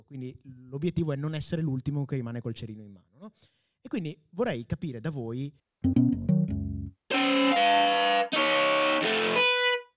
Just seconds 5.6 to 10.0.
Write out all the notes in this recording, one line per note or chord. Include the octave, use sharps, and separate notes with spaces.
F#2 C4
B2 B3 C#4
F#1
D#3 F#3
C#2 F#2
C#4 C5
B4 F5
D#4 C#5
F2 A3
B4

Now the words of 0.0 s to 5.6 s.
Quindi l'obiettivo è non essere l'ultimo che rimane col cerino in mano. No? E quindi vorrei capire da voi...